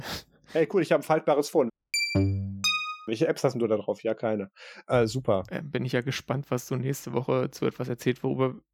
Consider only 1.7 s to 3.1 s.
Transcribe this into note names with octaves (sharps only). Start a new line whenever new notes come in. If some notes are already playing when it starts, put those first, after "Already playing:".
D7
G2
D#6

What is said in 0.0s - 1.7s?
Hey, cool, ich habe ein faltbares Phone.